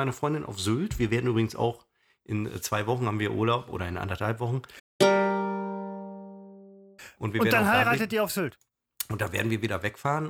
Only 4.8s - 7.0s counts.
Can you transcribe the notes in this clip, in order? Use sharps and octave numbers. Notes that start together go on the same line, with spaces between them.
G3 A#4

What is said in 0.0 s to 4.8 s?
meiner Freundin auf Sylt. Wir werden übrigens auch in äh, zwei Wochen haben wir Urlaub oder in anderthalb Wochen.